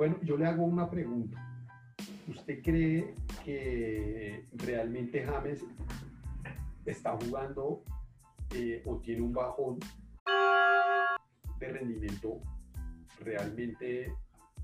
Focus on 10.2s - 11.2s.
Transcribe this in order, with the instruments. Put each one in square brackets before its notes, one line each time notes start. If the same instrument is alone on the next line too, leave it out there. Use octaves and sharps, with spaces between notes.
[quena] G4 [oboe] F5 [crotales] C#6 G#6 F#7